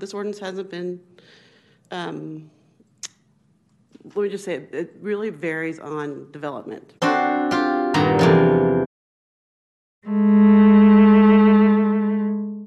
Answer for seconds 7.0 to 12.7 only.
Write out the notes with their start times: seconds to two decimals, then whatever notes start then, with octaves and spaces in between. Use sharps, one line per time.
7.02 C4 D4 F#4 C5
7.51 F4 G4
7.94 G2 A#2 D#3 B3 A#5
8.19 E2 C3 F3
10.08 G#3 A3